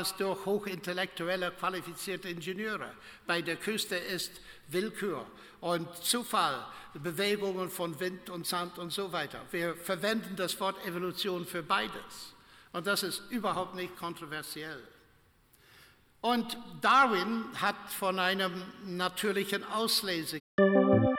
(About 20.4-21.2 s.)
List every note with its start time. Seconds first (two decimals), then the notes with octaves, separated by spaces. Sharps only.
20.58 G3 D5
20.75 C4
20.93 A2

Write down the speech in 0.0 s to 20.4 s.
es durch hochintellektuelle, qualifizierte Ingenieure. Bei der Küste ist Willkür und Zufall, Bewegungen von Wind und Sand und so weiter. Wir verwenden das Wort Evolution für beides. Und das ist überhaupt nicht kontroversiell. Und Darwin hat von einem natürlichen Auslese